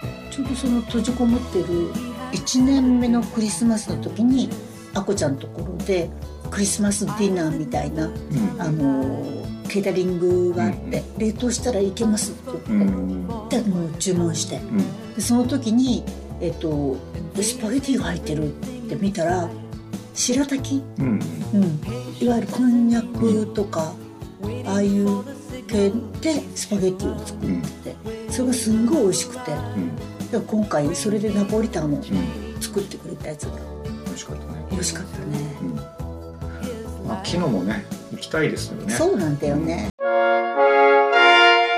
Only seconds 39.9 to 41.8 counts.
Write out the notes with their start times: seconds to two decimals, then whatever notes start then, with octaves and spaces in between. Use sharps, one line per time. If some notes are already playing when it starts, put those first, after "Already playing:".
39.99 A#3 F4 C#5 F5
40.54 C#4 G#4 C#5 F5
41.09 F4 A#4 F5